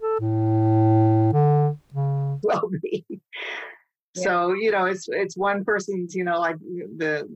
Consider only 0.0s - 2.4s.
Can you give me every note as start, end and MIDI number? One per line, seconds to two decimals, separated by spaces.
0.01 0.16 69
0.20 1.28 45
1.33 1.70 50
1.94 2.35 49